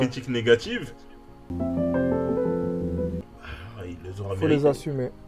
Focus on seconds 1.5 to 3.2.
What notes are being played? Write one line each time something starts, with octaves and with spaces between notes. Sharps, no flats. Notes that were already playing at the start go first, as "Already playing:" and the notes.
Already playing: F2
C4 E5
F3 D5
C3 C5
C4 A4
C4 A4
B4
F3 A4
F3
E2
G3 B4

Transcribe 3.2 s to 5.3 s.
ah, il les aura faut les assumer.